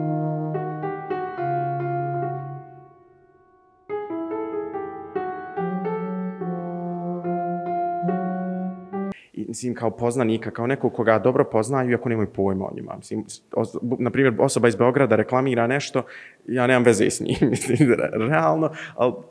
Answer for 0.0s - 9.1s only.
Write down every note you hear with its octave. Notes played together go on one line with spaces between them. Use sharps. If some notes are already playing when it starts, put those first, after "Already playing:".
Already playing: D#3 F4
F#4
G4
F#4
C#3 F4
F4
F4
F#4
G#4
E4
A4
G#4
G4
F#4
F3 G4
F#3
F3 A4
F#3
F3 F#4
F4
F4
F3
F#3 F#4
G3 G4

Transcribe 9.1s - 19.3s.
I, mislim, kao poznanika, kao nekog koga dobro poznaju, iako nemaju pojma o njima. Mislim, os, na primjer, osoba iz Beograda reklamira nešto, ja nemam veze s njim, mislim, realno, ali